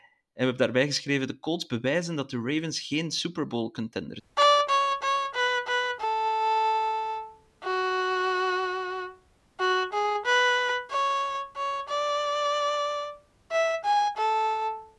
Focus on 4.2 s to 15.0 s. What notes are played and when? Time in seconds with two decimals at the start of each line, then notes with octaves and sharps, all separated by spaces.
4.37 D5
4.69 C#5
5.03 C#5
5.35 B4
5.67 B4
6.00 A4
7.63 F#4
9.60 F#4
9.93 G#4
10.25 B4
10.91 C#5
11.56 C#5
11.89 D5
13.51 E5
13.85 G#5
14.18 A4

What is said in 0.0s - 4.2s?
En we hebben daarbij geschreven: de Colts bewijzen dat de Ravens geen Super Bowl contender